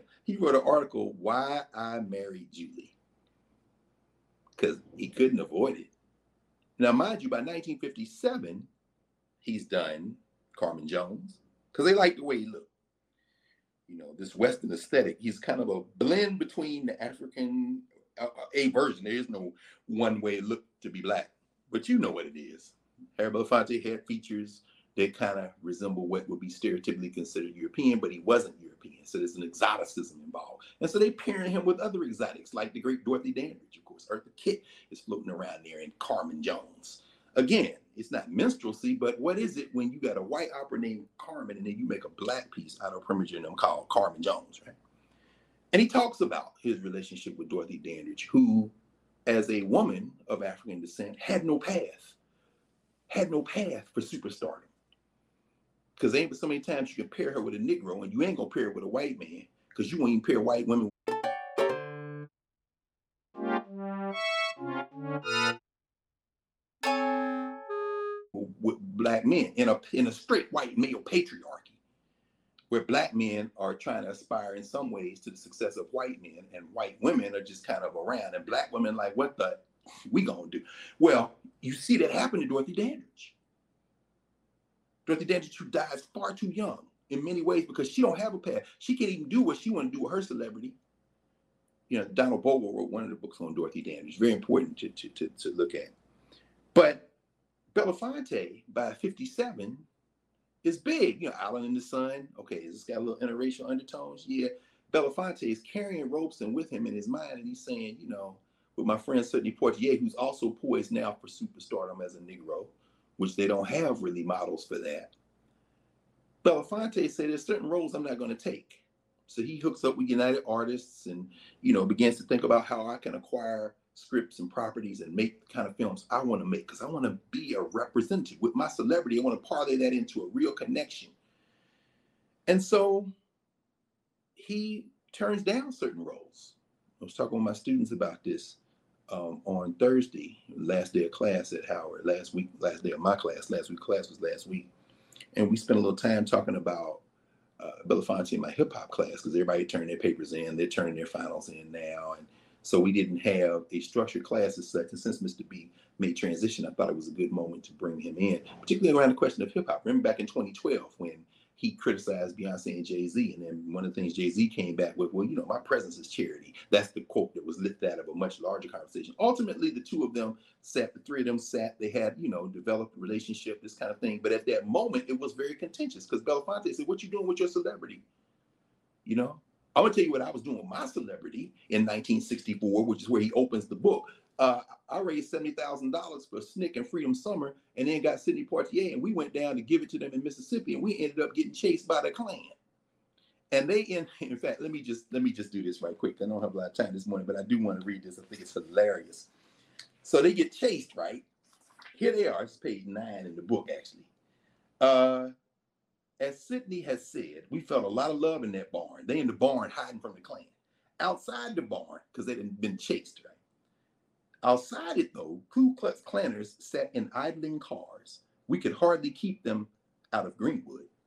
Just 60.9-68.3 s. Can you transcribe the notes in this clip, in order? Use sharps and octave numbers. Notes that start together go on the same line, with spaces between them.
A4 A5
C#5 D5 F#5 G5
G4 A4 C#5 D5 E5 A#5
D3 C5
G#3 A#3 C#4 F4 G4
G3
E5 C#6
C3 C#4 F4
D3 C#4
A#2 A4 B4 D#6 F6
C4 A4 C#5 G#5
G#4